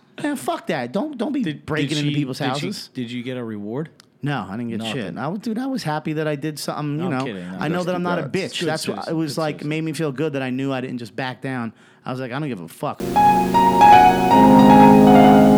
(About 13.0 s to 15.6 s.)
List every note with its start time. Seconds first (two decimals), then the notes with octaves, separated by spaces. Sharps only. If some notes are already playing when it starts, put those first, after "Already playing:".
Already playing: C3 F#3 A#3 F4
13.16 G#5
13.54 A#5
13.81 G#5
13.92 F#5
14.31 D#2 C#3 G#3 C4 A#5
14.59 A#5
14.70 G#5
15.07 F#5
15.15 F5
15.24 F#5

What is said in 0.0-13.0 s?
man, fuck that. Don't don't be breaking Did into she- people's did she- houses. did you get a reward? No, I didn't get Nothing. shit. I was, dude, I was happy that I did something. You I'm know, kidding. I'm I know that I'm not a bitch. Good That's what it was good like. citizen. Made me feel good that I knew I didn't just back down. I was like, I don't give a fuck.